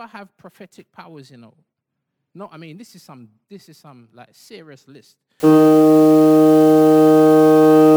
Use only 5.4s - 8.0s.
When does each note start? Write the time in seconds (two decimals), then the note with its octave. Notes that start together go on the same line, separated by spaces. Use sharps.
5.43 D#3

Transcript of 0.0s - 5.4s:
I have prophetic powers, you know, no, I mean, this is some, this is some like serious list.